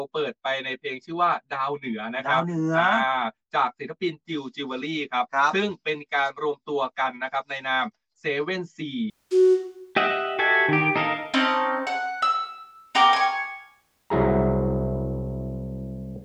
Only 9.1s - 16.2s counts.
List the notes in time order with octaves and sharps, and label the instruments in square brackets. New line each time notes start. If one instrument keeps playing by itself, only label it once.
[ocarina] F#4
[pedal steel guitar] G4 D#5 E5 F#5
F#4 G4 A4 E5 G#5
D#3 G4
D#4 A4 A#4 D#5 F5
[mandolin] C4 C#4 D#4 A5
F#5
E6
B3 A#4 G5 D6
G#5 C#6
[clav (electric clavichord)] C2 F#3 E4 G#4 A#5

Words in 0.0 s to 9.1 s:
เปิดไปในเพลงชื่อว่าดาวเหนือนะครัดาบวเหนือจากศิลปินจิวจิวเวลรี่ครับครับ ซึ่งเป็นการรวมตัวกันนะครับในนาม Seven Sea